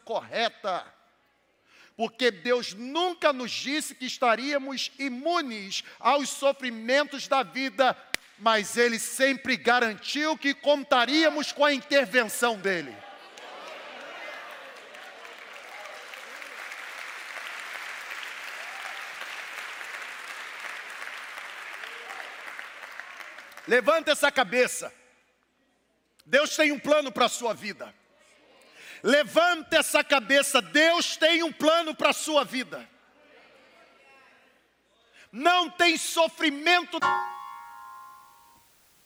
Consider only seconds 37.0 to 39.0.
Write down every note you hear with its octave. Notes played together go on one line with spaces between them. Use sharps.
G#5 A#5 C6 C#6 F6 A6